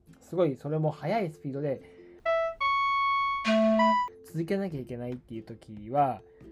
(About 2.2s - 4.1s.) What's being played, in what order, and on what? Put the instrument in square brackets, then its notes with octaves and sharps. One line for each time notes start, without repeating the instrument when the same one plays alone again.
[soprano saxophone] E5
C#6
[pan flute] A3
[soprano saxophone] B5